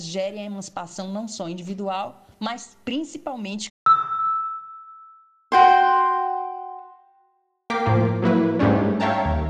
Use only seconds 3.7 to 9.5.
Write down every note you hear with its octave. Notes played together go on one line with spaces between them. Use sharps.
E6
F#4 G5 C6
A#3 A#4 G5 D6 B6 C7
A2 F3 A#3
F#3 A#3 E4 B4
G#2 G3 A3 C#4 D4
C#5 E5 F5 G5 A5 A#5
D#2